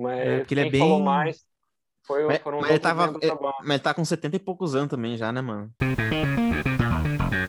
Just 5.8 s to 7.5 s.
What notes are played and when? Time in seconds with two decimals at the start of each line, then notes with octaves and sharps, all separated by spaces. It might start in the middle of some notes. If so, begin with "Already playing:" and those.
5.81 C3
5.98 A2
6.11 D#3
6.23 C#3
6.37 A#3
6.51 D2
6.66 C3
6.79 A#2
6.91 D#2
7.05 D3
7.19 F1
7.32 F#2